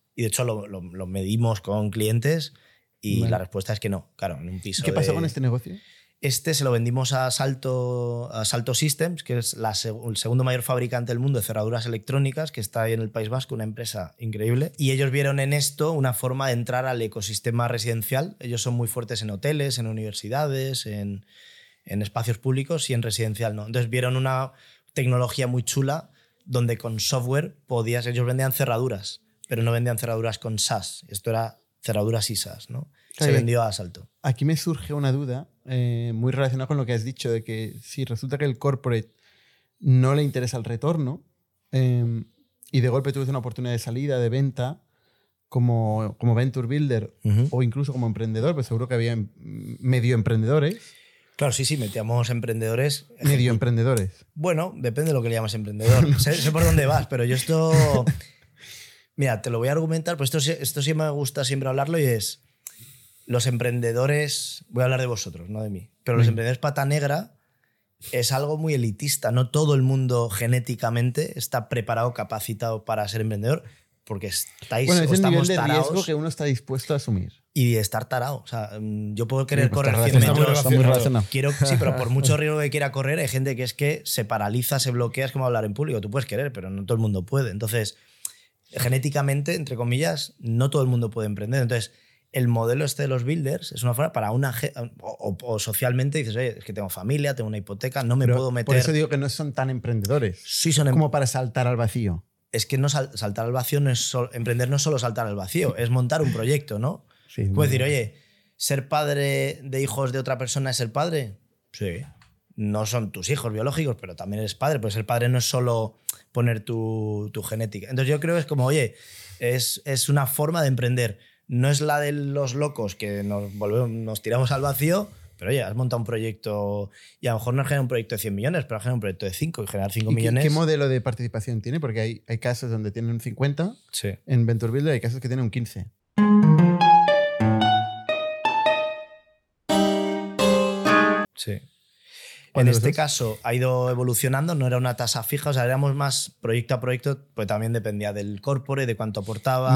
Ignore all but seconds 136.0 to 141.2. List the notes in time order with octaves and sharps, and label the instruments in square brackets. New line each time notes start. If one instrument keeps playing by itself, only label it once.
[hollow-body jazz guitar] G#3
D#3
F3
G#5
D5
A2
F#5
D#5
A5
D#5
[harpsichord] G3 E4 G4 [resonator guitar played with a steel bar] D#4
[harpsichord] G3 D4 G#4 [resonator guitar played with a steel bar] C5
[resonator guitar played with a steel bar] G#3 A3 D#4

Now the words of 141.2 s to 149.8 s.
Sí. ¿Cuál En este dos? caso ha ido evolucionando, no era una tasa fija, o sea, éramos más proyecto a proyecto, pues también dependía del corpore, de cuánto aportaba.